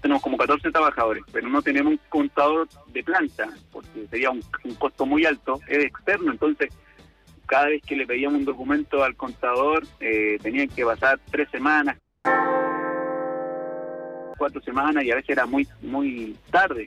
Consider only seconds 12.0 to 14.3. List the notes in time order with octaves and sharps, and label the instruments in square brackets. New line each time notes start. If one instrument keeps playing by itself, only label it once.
[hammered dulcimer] D#3 F3 C4 A4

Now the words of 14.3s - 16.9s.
cuatro semanas y a veces era muy muy tarde.